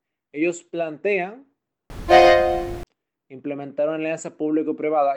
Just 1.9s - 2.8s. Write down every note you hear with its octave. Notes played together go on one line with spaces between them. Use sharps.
F4 C5 D#5 F#5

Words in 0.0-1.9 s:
ellos plantean